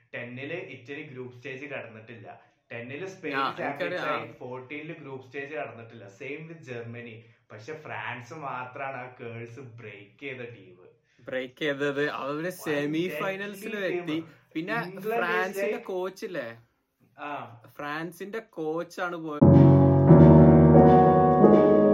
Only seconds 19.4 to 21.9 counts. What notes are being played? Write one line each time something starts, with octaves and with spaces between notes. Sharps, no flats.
F#2 C#3 E3
E2 D#3 F#3 A#3 E4
F#3 B3 F#4 A#4 C#5
G#3 D#4 G#4 C#5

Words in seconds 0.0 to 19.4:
ടെന്നിൽ ഇറ്റലി ഗ്രൂപ്പ് സ്റ്റേജ് കടന്നിട്ടില്ല. ടെന്നിൽ സ്പെയിൻ ചാമ്പ്യൻസ്. ആയി. ഫോർട്ടീനിൽ ഗ്രൂപ്പ് സ്റ്റേജ് കടന്നിട്ടില്ല. സെയിം വിത്ത് ജർമ്മനി പക്ഷെ ഫ്രാൻസ് മാത്രമാണ് ആ കേഴ്സ് ബ്രേക്ക് ചെയ്ത ടീം ബ്രേക്ക് ചെയ്തത്. അവർ സെമി ഫൈനൽസിൽ എത്തി. പിന്നെ ഫ്രാൻസിന്റെ കോച്ച് കോച്ചില്ലേ? ഫ്രാൻസിന്റെ കോച്ചാണ്